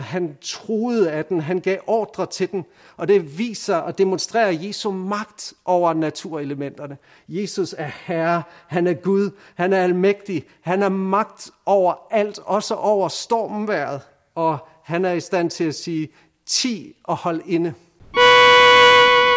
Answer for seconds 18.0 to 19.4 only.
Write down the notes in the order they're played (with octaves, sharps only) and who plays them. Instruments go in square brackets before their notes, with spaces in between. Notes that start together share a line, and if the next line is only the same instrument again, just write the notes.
[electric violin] B4 C#6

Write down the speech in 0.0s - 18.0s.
Han troede af den. Han gav ordre til den. Og det viser og demonstrerer Jesu magt over naturelementerne. Jesus er Herre. Han er Gud. Han er almægtig. Han er magt over alt, også over stormværet. Og han er i stand til at sige, ti og hold inde.